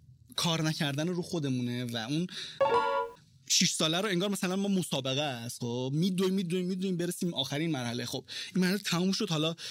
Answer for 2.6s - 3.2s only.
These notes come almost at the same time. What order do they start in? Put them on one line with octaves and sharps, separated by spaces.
C#5 A5 A#4 B5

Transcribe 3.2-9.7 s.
6 ساله رو انگار مثلا ما مسابقه است خب؟ میدویم میدویم میدویم برسیم آخرین مرحله. خب این مرحله تموم شد. حالا